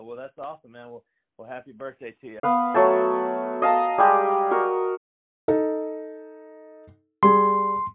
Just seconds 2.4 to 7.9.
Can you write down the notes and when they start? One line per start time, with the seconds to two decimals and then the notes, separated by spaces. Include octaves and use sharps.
2.43 B3 B4 F5
2.74 F#3 A3 A5
3.62 D#5 F5 A5 A#5
3.98 G3 G#3 G4
4.51 F#4 A#4
5.48 D#4 A4
7.23 G3 G#4 C6